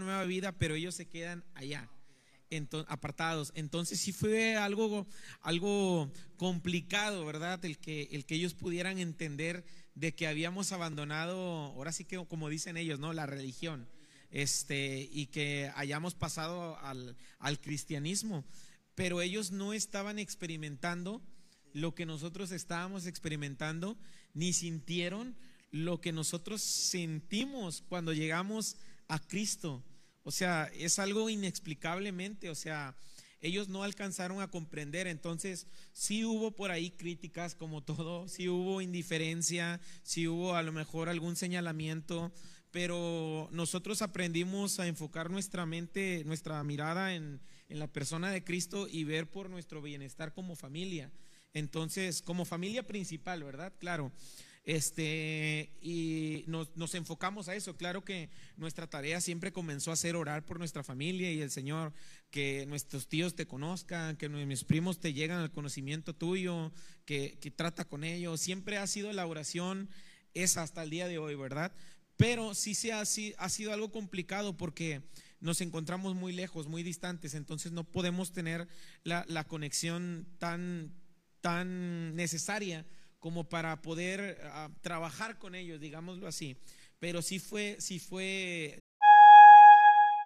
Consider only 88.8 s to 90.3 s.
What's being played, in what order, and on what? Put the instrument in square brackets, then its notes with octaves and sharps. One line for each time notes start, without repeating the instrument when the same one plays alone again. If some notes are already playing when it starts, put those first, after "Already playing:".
[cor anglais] G#5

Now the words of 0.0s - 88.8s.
nueva vida, pero ellos se quedan allá, apartados. Entonces sí fue algo, algo complicado, ¿verdad? El que, el que ellos pudieran entender de que habíamos abandonado, ahora sí que como dicen ellos, ¿no? La religión. Este, y que hayamos pasado al, al cristianismo. Pero ellos no estaban experimentando lo que nosotros estábamos experimentando, ni sintieron lo que nosotros sentimos cuando llegamos a Cristo. O sea, es algo inexplicablemente, o sea, ellos no alcanzaron a comprender. Entonces, sí hubo por ahí críticas como todo, sí hubo indiferencia, sí hubo a lo mejor algún señalamiento, pero nosotros aprendimos a enfocar nuestra mente, nuestra mirada en, en la persona de Cristo y ver por nuestro bienestar como familia. Entonces, como familia principal, ¿verdad? Claro. Este, y nos, nos, enfocamos a eso. Claro que nuestra tarea siempre comenzó a ser orar por nuestra familia y el Señor, que nuestros tíos te conozcan, que mis primos te llegan al conocimiento tuyo, que, que trata con ellos. Siempre ha sido la oración esa hasta el día de hoy, ¿verdad? Pero sí se ha, ha sido algo complicado porque nos encontramos muy lejos, muy distantes, entonces no podemos tener la, la conexión tan tan necesaria como para poder ah, trabajar con ellos, digámoslo así. Pero sí fue, sí fue